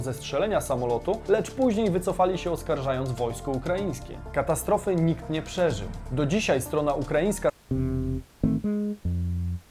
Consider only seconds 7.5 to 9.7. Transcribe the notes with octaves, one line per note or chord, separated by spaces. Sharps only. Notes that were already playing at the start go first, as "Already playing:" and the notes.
E1 C3
A1 D#3 A3 C4
G#3
F2